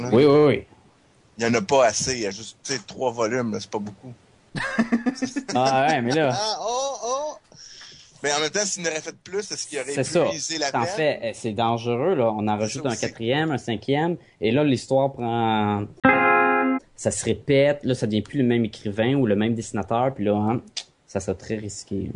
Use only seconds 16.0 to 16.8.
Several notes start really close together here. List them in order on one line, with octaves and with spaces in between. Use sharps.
C4 G#4 F4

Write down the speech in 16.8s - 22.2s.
Ça se répète, là, ça devient plus le même écrivain ou le même dessinateur, puis là, hein, ça serait très risqué.